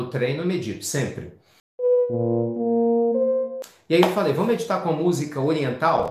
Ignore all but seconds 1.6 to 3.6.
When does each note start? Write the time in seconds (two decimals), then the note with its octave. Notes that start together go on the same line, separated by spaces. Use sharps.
1.80 B4
2.10 A#2
2.57 A#3
3.15 C5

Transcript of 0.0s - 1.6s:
do treino, eu medito, sempre.